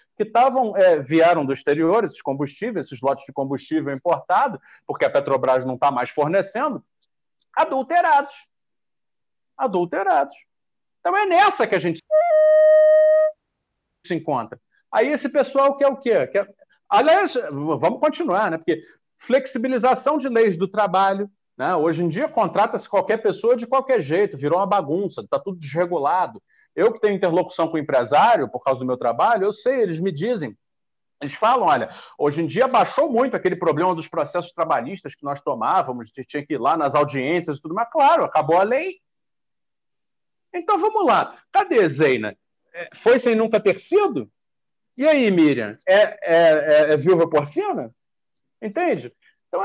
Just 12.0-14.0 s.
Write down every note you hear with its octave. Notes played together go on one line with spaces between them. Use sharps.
D#5
F5
D#5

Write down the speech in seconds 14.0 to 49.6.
se encontra. Aí esse pessoal quer o quê? Quer... Aliás, vamos continuar, né? Porque flexibilização de leis do trabalho. Né? Hoje em dia contrata-se qualquer pessoa de qualquer jeito, virou uma bagunça, está tudo desregulado. Eu que tenho interlocução com o empresário por causa do meu trabalho, eu sei, eles me dizem. Eles falam, olha, hoje em dia baixou muito aquele problema dos processos trabalhistas que nós tomávamos, tinha que ir lá nas audiências e tudo, mas claro, acabou a lei. Então vamos lá, cadê Zeina? É, foi sem nunca ter sido? E aí, Miriam? É, é, é, é viúva porcina? Entende? Então,